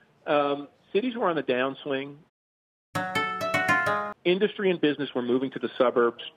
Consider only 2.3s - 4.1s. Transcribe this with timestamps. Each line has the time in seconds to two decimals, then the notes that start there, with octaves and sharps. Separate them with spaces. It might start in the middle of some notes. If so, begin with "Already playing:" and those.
2.95 F#3
3.15 A4
3.41 E5
3.54 F#4
3.68 F4
3.86 G#3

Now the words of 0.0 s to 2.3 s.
Um, cities were on the downswing.